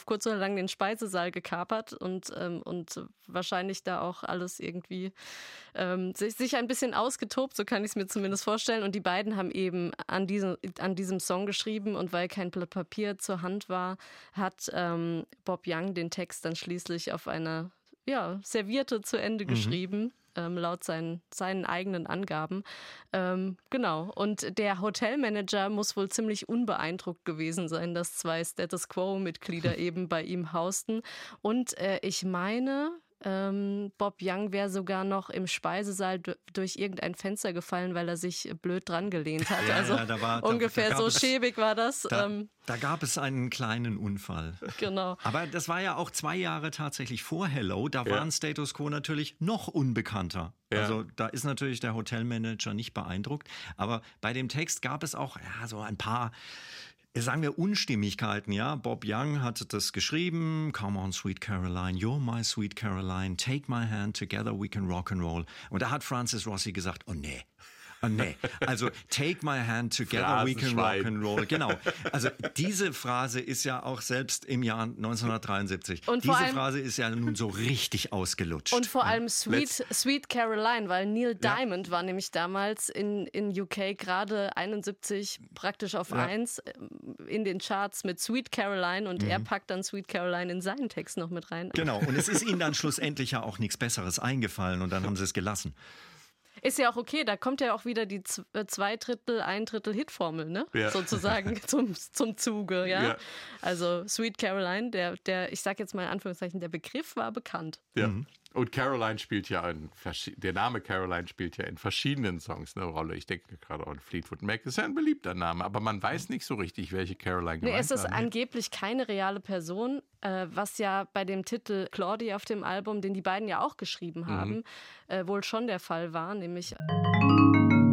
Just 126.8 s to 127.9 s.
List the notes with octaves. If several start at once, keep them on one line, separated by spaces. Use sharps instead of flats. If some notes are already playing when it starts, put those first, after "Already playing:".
Already playing: D#3
G#2 F3
G#2 F3
G#3
G#2 C#4
D#4
G#2 C#4
D#3 A#3
C#3 A#3